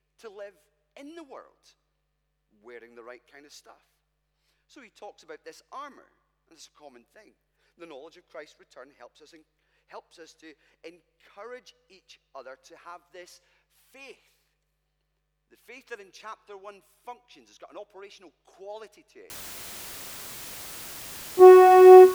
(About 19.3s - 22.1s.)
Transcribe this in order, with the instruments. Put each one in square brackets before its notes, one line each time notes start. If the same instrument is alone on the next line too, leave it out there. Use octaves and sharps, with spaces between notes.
[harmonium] F#4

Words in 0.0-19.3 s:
to live in the world, wearing the right kind of stuff. So he talks about this armor, and it's a common thing. The knowledge of Christ's return helps us in helps us to encourage each other to have this faith. The faith that in chapter 1 functions, it's got an operational quality to it.